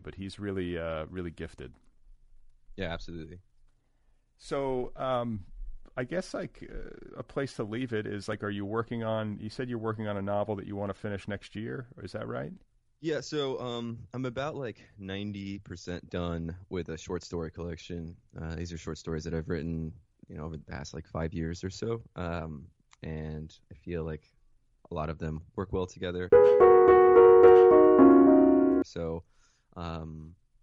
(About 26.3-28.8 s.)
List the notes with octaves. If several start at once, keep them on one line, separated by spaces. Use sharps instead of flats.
G#4 B4
F#4 A#4
F#4 A#4
F#4 A#4
F#4 A#4
D#4 F#4
C#4 F4
D#4 F#4